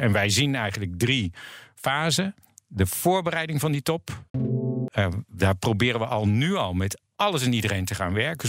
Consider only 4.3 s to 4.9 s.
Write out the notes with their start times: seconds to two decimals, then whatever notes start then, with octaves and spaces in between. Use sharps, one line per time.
4.34 C3
4.39 A3
4.44 B2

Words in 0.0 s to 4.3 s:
En wij zien eigenlijk drie fasen. De voorbereiding van die top.